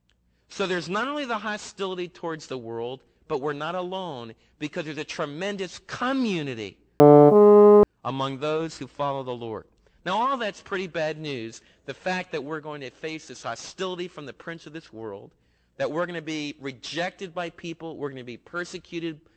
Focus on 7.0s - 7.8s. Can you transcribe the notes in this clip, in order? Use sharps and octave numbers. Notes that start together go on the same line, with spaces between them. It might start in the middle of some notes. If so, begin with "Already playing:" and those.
Already playing: D3
G#3